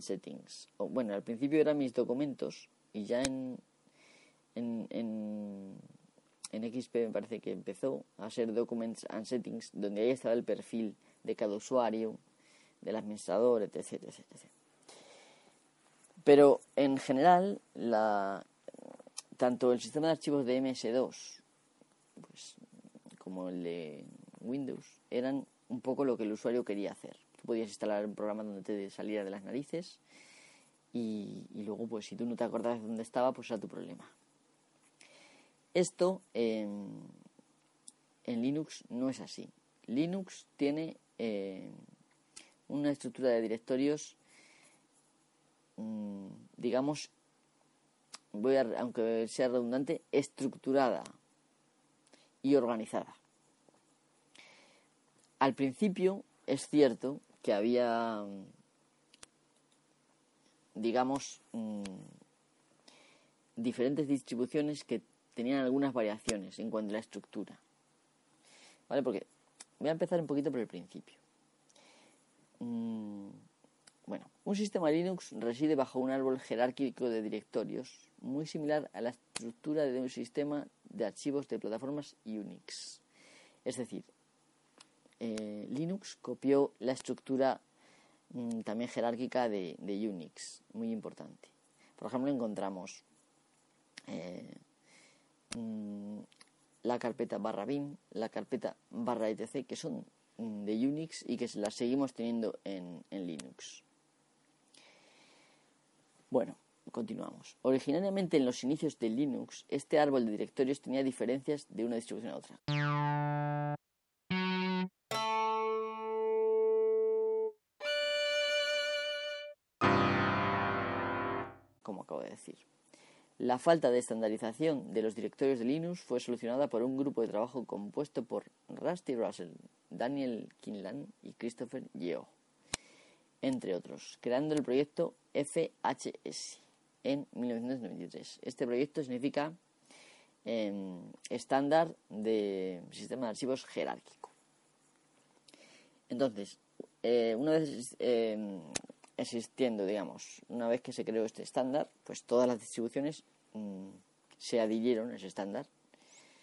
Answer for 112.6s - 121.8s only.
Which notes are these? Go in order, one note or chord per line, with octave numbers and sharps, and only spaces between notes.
D3
F#3
A3 A4
D5 F#6
A1 G2 C3 F4 D#6